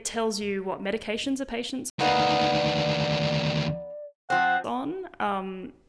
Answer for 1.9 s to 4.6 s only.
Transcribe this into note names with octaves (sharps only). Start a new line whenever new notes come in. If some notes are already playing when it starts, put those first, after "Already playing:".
D2 D#3 A#3 B3 D#4 D5
F3 C4 F#5